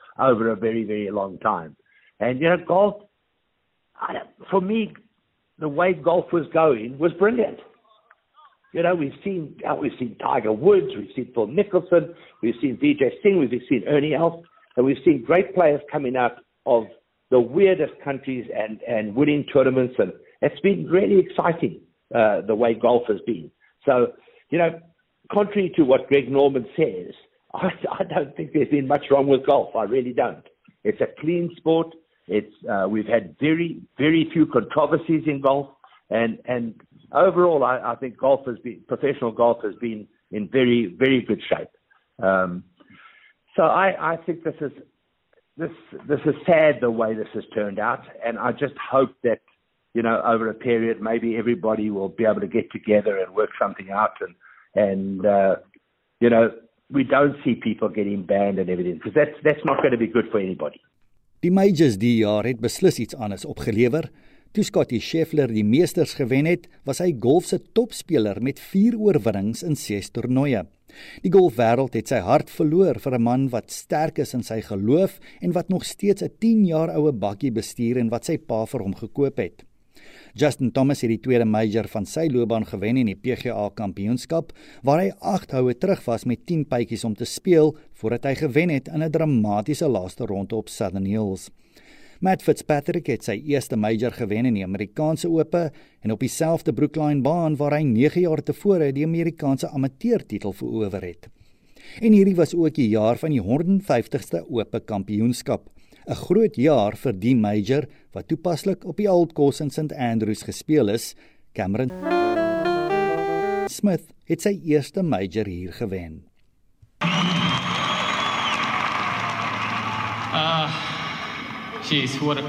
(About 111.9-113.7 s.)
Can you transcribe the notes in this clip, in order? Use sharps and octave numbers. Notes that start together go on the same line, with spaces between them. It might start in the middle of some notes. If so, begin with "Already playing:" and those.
Already playing: F#3
D4 E4
F4
A2
F#3 E4
D#3
F4
D#3
G#3 G4
E3
G4
E3
G#3